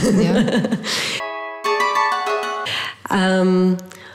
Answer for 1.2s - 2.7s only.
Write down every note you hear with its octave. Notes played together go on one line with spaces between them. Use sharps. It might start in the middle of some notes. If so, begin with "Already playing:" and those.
Already playing: E4 G#4 C#5 G#5 B5
G#4 D5 A5 C#6
B5 D6
A5 C#6
F#5
G#4 C#5 E5
F#5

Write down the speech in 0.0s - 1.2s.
Ja.